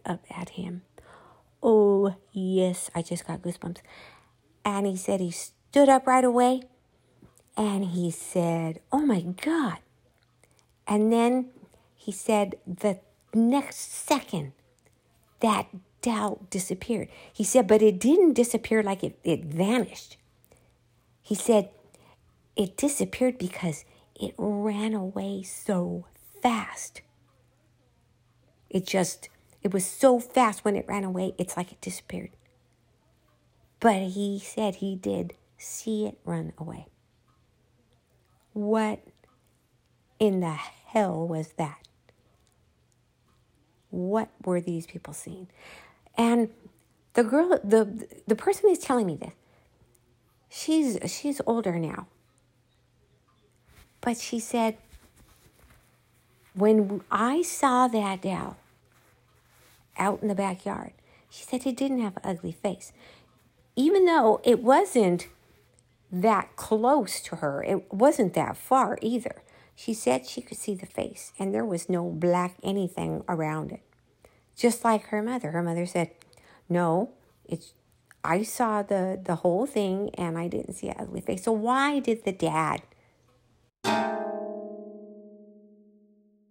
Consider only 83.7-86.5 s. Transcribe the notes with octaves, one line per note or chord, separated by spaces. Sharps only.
G#3 A3 D#4 F4 G4